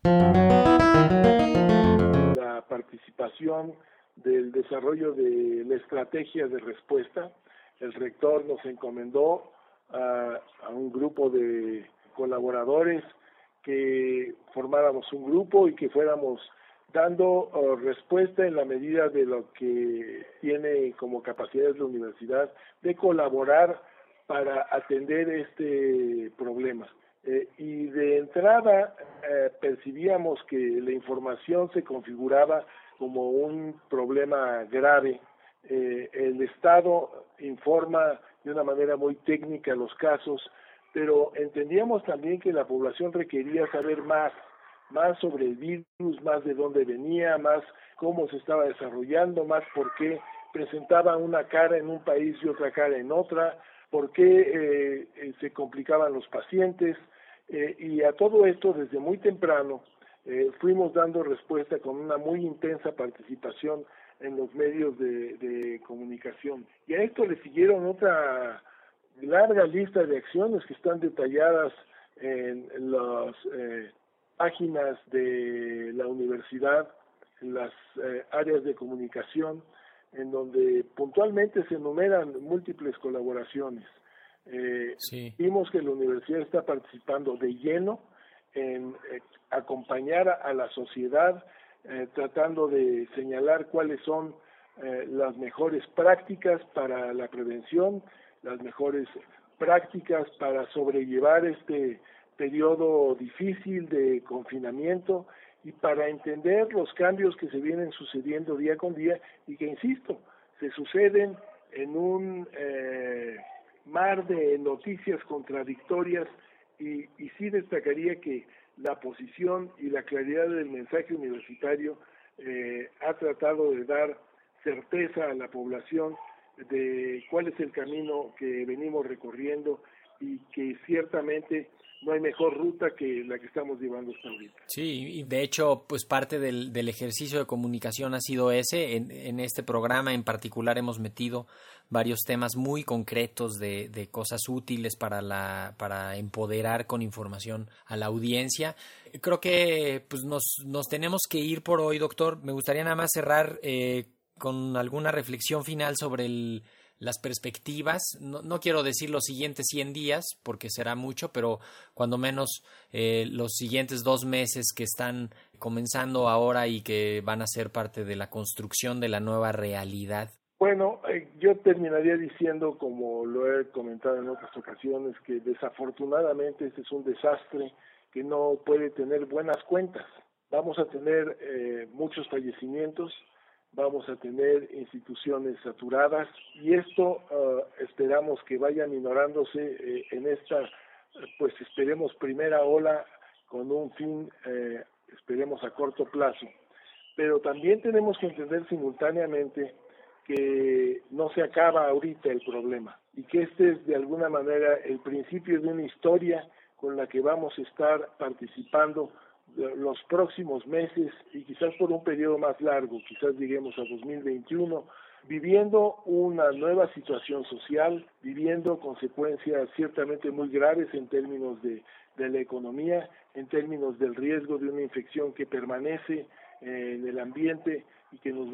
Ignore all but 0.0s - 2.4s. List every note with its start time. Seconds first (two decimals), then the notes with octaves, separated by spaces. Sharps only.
0.05 F3
0.20 F#2
0.35 F#3
0.50 B3
0.66 E4
0.80 E4
0.94 D#3
1.10 F#3
1.24 A#3
1.39 D#4
1.55 F3
1.69 A3
1.84 F2
1.99 F2
2.14 C#3